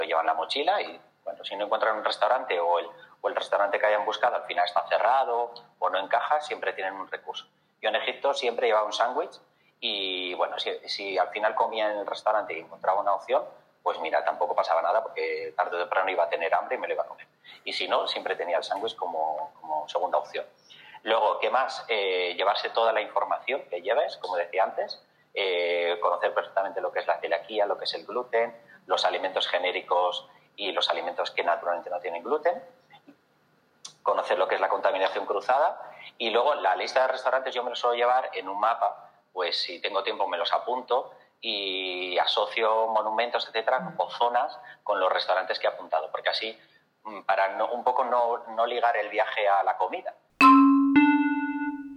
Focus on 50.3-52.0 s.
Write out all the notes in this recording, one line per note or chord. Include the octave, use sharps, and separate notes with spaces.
C#4 C6 E6
D4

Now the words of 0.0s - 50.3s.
lleva en la mochila y, bueno, si no encuentran un restaurante o el, o el restaurante que hayan buscado al final está cerrado o no encaja, siempre tienen un recurso. Yo en Egipto siempre llevaba un sándwich y bueno, si, al final comía en el restaurante y encontraba una opción, pues mira, tampoco pasaba nada porque tarde o temprano iba a tener hambre y me lo iba a comer. Y si no, siempre tenía el sándwich como, como, segunda opción. Luego, ¿qué más? Eh, llevarse toda la información que lleves, como decía antes, eh, conocer perfectamente lo que es la celiaquía, lo que es el gluten, los alimentos genéricos y los alimentos que naturalmente no tienen gluten conocer lo que es la contaminación cruzada y luego la lista de restaurantes yo me lo suelo llevar en un mapa, pues si tengo tiempo me los apunto y asocio monumentos, etcétera, o zonas con los restaurantes que he apuntado, porque así, mm, para un poco no, no ligar el viaje a la comida,